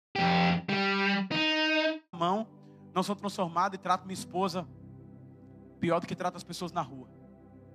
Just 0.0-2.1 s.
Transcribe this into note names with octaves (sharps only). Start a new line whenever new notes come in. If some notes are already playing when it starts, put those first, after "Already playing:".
F2 G4
G3
D#4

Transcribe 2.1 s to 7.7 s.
mão, não sou transformado e trato minha esposa pior do que trato as pessoas na rua.